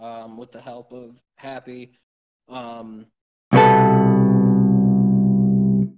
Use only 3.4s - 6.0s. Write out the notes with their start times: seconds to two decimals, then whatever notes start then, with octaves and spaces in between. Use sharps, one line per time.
3.53 C2 B2 B3 A4